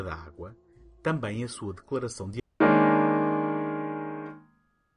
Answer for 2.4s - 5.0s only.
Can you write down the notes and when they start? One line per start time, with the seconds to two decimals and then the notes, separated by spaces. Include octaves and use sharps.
2.60 D#3 G#3 A#3 C#4 D4